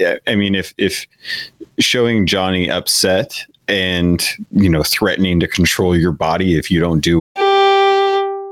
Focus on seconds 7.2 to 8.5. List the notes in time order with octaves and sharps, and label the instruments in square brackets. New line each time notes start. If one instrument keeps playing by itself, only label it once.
[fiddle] G4